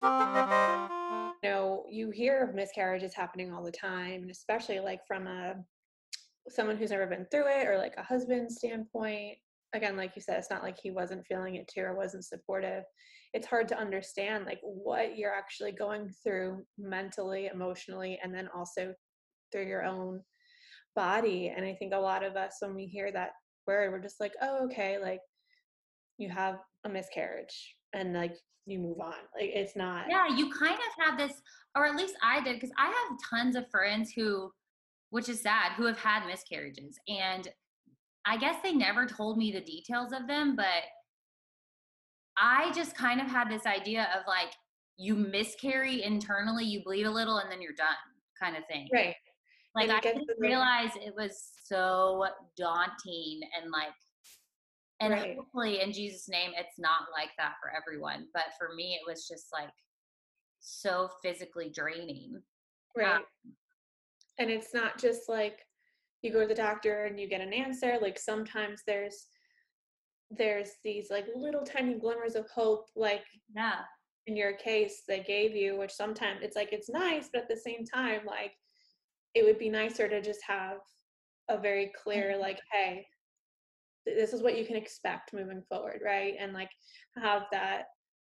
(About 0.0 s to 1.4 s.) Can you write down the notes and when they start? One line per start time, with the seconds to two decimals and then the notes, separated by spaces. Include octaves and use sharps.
0.03 C4 G4 A#4
0.19 A4 C5
0.24 G3
0.35 C5 D#5
0.45 G3
0.50 C5 D#5
0.67 F4
0.88 F4
1.10 A3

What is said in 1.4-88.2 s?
know you hear of miscarriages happening all the time especially like from a someone who's never been through it or like a husband standpoint. Again like you said it's not like he wasn't feeling it too or wasn't supportive. It's hard to understand like what you're actually going through mentally emotionally and then also through your own body. And i think a lot of us when we hear that word we're just like oh okay like you have a miscarriage and like you move on. Like it's not yeah you kind of have this or at least i did because i have tons of friends who which is sad who have had miscarriages and i guess they never told me the details of them but i just kind of had this idea of like you miscarry internally you bleed a little and then you're done kind of thing. Right. Like I didn't realize it was so daunting and like and right. hopefully in Jesus' name it's not like that for everyone. But for me it was just like so physically draining. Right. Um, and it's not just like you go to the doctor and you get an answer. Like sometimes there's there's these like little tiny glimmers of hope like yeah in your case they gave you, which sometimes it's like it's nice, but at the same time, like it would be nicer to just have a very clear Mm-hmm. like, hey, this is what you can expect moving forward, right? And like have that